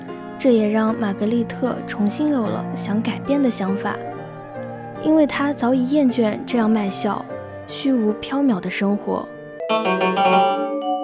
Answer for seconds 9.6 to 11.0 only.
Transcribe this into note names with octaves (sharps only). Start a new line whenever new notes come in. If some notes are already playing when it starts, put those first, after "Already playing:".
Already playing: B4 E5
A3 E4
F#3 G4
F#3 A4
G3 C#5
F#3
G3 A3
D4
C#5
F#5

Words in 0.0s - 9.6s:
这也让玛格丽特重新有了想改变的想法，因为她早已厌倦这样卖笑、虚无缥缈的生活。